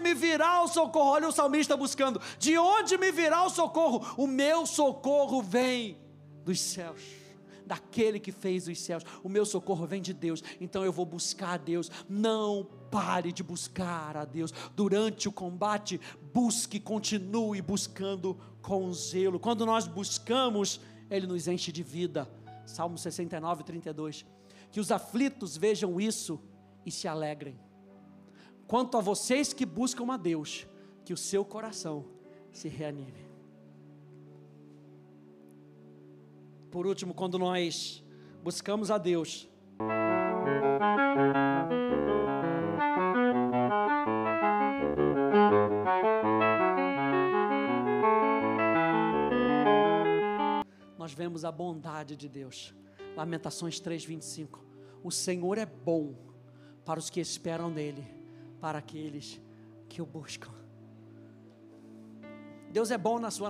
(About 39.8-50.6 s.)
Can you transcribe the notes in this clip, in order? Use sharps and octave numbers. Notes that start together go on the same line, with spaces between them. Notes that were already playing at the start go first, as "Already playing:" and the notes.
Already playing: A2
E4
F#3
A3
C#3
C#3
G#3
C#4
C#3
C#3
E3
B3
D2
G#3
C#3
E3
G#2
D4
F#3
B3
B2
B2
G#3
D4
A2
E4
G#3
C#4
D2
D2
C#3
G#3
G#2
G#2
F#3
A3
A2
E4
F#3
C#4
C#3
F#4
G#3
C#4
B2
G#4
A3
C#4
A2
E4
E3
A3
D2
B3
D3
G#3
E3
G#4
G#3
D4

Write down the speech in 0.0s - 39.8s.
me virá o socorro? Olha o salmista buscando: de onde me virá o socorro? O meu socorro vem dos céus daquele que fez os céus. O meu socorro vem de Deus, então eu vou buscar a Deus. Não pare de buscar a Deus. Durante o combate, busque, continue buscando com zelo. Quando nós buscamos, Ele nos enche de vida. Salmo 69, 32. Que os aflitos vejam isso e se alegrem. Quanto a vocês que buscam a Deus, que o seu coração se reanime. Por último, quando nós buscamos a Deus,